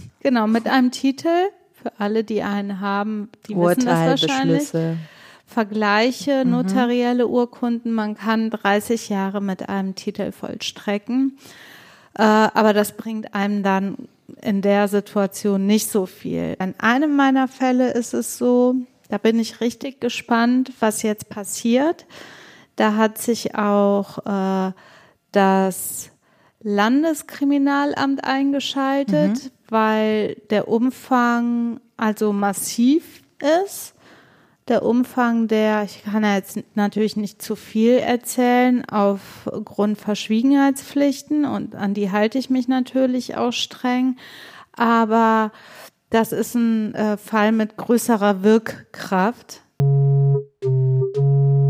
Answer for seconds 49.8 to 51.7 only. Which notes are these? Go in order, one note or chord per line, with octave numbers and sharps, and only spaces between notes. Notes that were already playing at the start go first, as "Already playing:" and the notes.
Already playing: C#3
C3
C#3